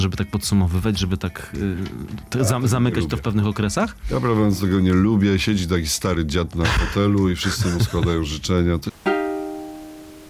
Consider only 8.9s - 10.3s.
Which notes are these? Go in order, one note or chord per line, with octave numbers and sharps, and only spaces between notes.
D#4 G4 F5 G5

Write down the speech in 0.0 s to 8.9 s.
żeby tak podsumowywać, żeby tak y, te, zam, zamykać to w pewnych okresach? Ja prawdę mówiąc tego nie lubię. Siedzi taki stary dziad na fotelu i wszyscy mu składają życzenia. To